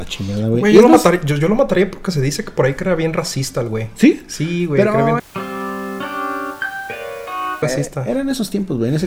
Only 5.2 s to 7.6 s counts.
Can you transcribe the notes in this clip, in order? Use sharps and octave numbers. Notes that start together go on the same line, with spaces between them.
G3 C4 F4
C#4 D4 G4
G5 G6
A#4 B4 C#5 D5 F5
D#4 F#4 F#5 C#6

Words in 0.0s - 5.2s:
la chingada, güey. Yo yo, yo lo mataría porque se dice que por ahí que era bien racista el güey. ¿Sí? Sí, güey, Pero que era bien eh,